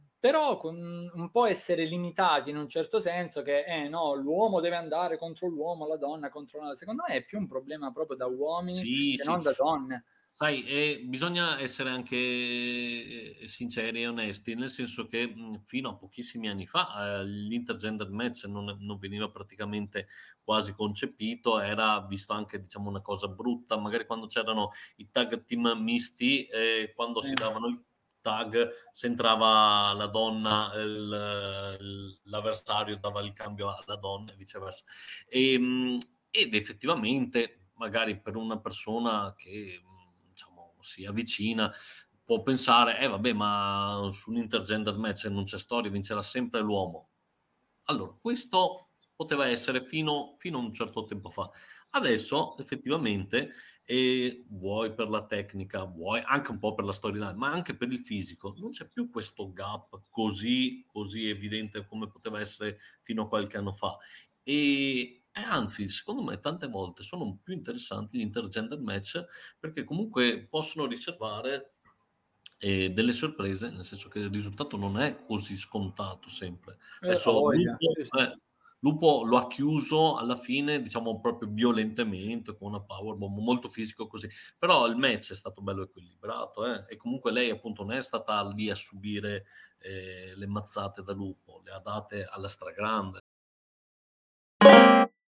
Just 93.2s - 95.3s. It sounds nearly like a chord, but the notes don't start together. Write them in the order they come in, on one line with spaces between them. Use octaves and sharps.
G#3 C#5 G4 A#3 C4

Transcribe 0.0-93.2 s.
però un po' essere limitati in un certo senso che, eh no, l'uomo deve andare contro l'uomo, la donna contro la... Secondo me è più un problema proprio da uomini Sì, che sì. non da donne. Sai, e bisogna essere anche eh, sinceri e onesti, nel senso che mh, fino a pochissimi anni fa eh, l'intergender match non, non veniva praticamente quasi concepito, era visto anche diciamo una cosa brutta, magari quando c'erano i tag team misti, eh, quando si Sì. davano i tag, se entrava la donna, il- il- l'avversario dava il cambio alla donna e viceversa. E, mh, ed effettivamente, magari per una persona che si avvicina, può pensare, eh vabbè, ma su un intergender match non c'è storia, vincerà sempre l'uomo. Allora, questo poteva essere fino, fino a un certo tempo fa. Adesso, effettivamente, e vuoi per la tecnica, vuoi anche un po' per la storyline, ma anche per il fisico, non c'è più questo gap così, così evidente come poteva essere fino a qualche anno fa. E, e anzi, secondo me, tante volte sono più interessanti gli intergender match perché comunque possono riservare eh, delle sorprese, nel senso che il risultato non è così scontato sempre. Eh, Adesso sì, sì. eh, Lupo lo ha chiuso alla fine, diciamo proprio violentemente, con una powerbomb molto fisico così. Però il match è stato bello equilibrato eh, e comunque lei appunto non è stata lì a subire eh, le mazzate da Lupo, le ha date alla stragrande.